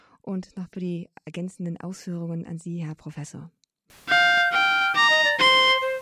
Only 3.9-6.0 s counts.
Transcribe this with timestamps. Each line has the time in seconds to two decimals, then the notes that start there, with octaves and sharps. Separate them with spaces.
4.09 F5 G6
4.52 G5 F6
4.95 A#5 D6
5.10 D#5
5.24 D5
5.38 C5 C6
5.81 C5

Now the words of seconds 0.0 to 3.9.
und noch für die ergänzenden Ausführungen an Sie, Herr Professor.